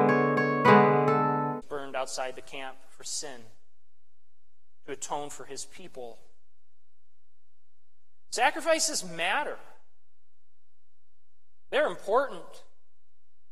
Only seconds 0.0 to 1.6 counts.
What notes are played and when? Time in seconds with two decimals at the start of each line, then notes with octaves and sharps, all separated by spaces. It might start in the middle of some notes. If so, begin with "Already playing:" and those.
Already playing: D3 G#3 B3
0.09 C#5
0.37 C#5
0.65 D3 G#3 B3 B4
1.08 A4